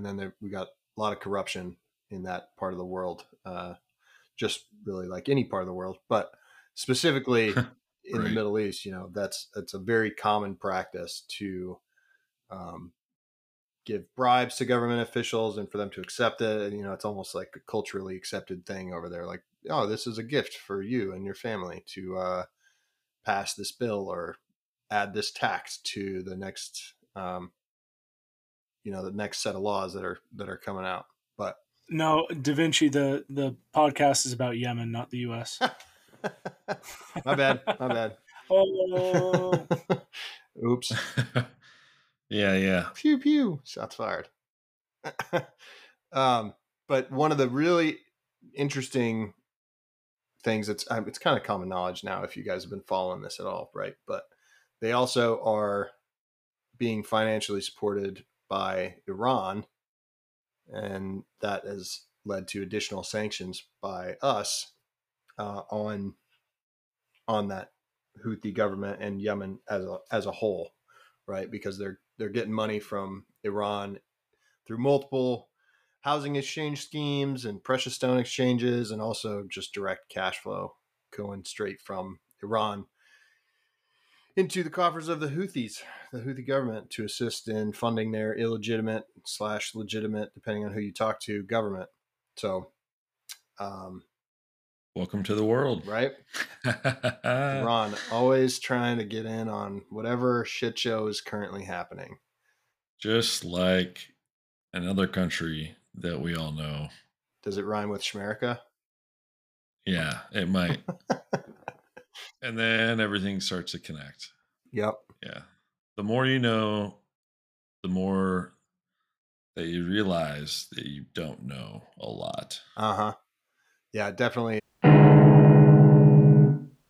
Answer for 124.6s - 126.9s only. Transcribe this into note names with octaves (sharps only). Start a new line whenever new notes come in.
C2 D3 D#3 G#3 B3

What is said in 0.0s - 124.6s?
then there- we got a lot of corruption in that part of the world uh, just really like any part of the world. But specifically in the middle east you know that's that's a very common practice to um, give bribes to government officials and for them to accept it. And you know it's almost like a culturally accepted thing over there like oh this is a gift for you and your family to uh, pass this bill or add this tax to the next um, you know the next set of laws that are that are coming out but No, Da Vinci. The the podcast is about Yemen, not the U.S. my bad my bad oh, oops yeah, yeah. pew pew shots fired um but one of the really interesting things that's it's kind of common knowledge now if you guys have been following this at all right but they also are being financially supported by iran and that has led to additional sanctions by us uh, on on that Houthi government and Yemen as a as a whole, right? Because they're they're getting money from Iran through multiple housing exchange schemes and precious stone exchanges, and also just direct cash flow going straight from Iran into the coffers of the Houthis, the Houthi government, to assist in funding their illegitimate slash legitimate, depending on who you talk to, government. So, um, Welcome to the world. right? Ron, always trying to get in on whatever shit show is currently happening. Just like another country that we all know. Does it rhyme with Schmerica? Yeah, it might. and then everything starts to connect. Yep. Yeah. The more you know, the more that you realize that you don't know a lot. Uh huh. Yeah, definitely.